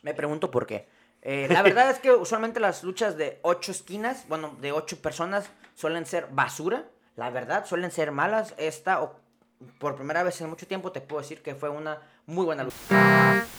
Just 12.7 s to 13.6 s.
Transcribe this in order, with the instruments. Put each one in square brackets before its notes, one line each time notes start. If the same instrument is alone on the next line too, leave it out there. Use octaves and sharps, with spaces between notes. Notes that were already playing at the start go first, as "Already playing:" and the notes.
[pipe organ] C3 E3 [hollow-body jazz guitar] G3 [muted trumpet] A#3